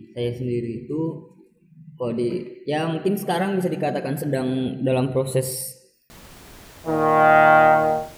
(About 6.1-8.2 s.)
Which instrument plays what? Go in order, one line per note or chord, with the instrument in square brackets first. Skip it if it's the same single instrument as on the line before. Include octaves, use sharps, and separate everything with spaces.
[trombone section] A#2 D#3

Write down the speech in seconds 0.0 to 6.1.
saya sendiri itu kalau di ya mungkin sekarang bisa dikatakan sedang dalam proses